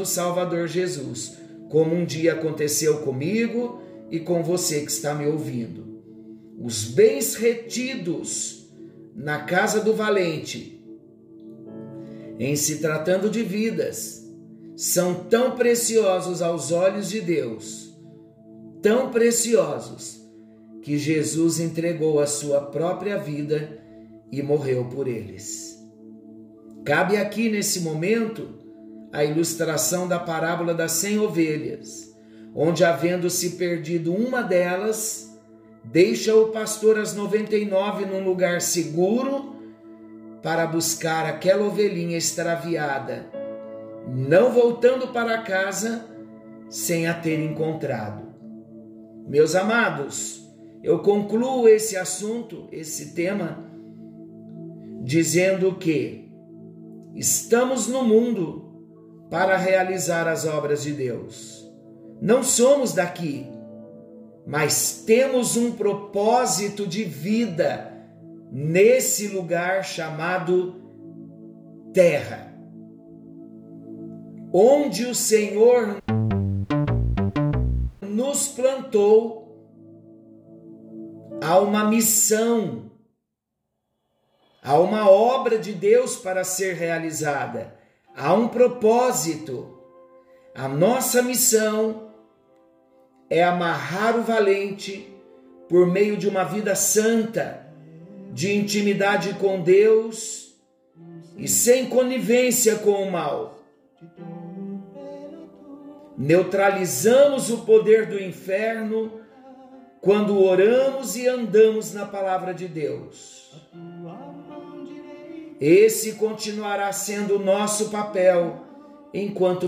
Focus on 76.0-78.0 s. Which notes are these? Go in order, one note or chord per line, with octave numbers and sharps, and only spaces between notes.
A2
G2
D3
A#1
G2
D3
B1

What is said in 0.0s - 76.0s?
do Salvador Jesus, como um dia aconteceu comigo e com você que está me ouvindo. Os bens retidos na casa do valente, em se tratando de vidas, são tão preciosos aos olhos de Deus, tão preciosos, que Jesus entregou a sua própria vida e morreu por eles. Cabe aqui nesse momento a ilustração da parábola das cem ovelhas, onde, havendo se perdido uma delas, deixa o pastor as noventa e nove num lugar seguro para buscar aquela ovelhinha extraviada, não voltando para casa sem a ter encontrado. Meus amados, eu concluo esse assunto, esse tema, dizendo que estamos no mundo para realizar as obras de Deus. Não somos daqui, mas temos um propósito de vida nesse lugar chamado terra, onde o Senhor